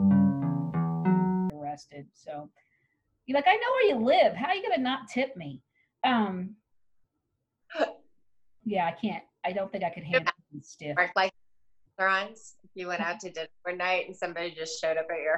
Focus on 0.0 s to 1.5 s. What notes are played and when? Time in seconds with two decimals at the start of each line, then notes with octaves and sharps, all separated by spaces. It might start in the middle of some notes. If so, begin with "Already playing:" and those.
Already playing: G2
0.11 C#3
0.42 E2
0.74 E2
1.05 F#3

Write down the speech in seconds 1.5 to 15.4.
arrested. So you're like, I know where you live. How are you gonna not tip me? Um yeah, I can't. I don't think I could handle it stiff. Like restaurants. If you went out to dinner one night and somebody just showed up at your